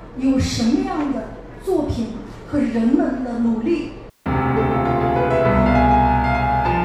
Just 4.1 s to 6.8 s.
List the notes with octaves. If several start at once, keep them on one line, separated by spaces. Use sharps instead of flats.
E1 D2 C3
A4
F4
F4
G#4
B4
E5
C2 B2
F5
G#5
G#5
F5
G#5
F3 A5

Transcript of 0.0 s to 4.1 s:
有什么样的作品和人们的努力